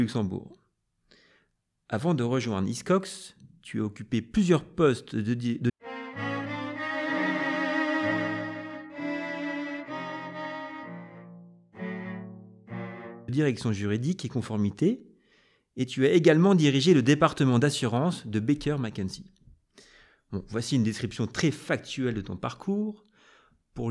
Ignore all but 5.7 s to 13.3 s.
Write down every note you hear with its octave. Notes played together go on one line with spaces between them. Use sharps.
A#3 C4
A2 E3 B3 C#4
C4 D4
C#4 D#4
C3 D#3 F#3
A2 F3
C3 F3 D4 E4
C3 F3 C#4 D#4
C#4 D#4
A#2 F3
A2 F#3
A#2 F#3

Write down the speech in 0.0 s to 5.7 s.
Luxembourg. Avant de rejoindre Hiscox, tu as occupé plusieurs postes de, de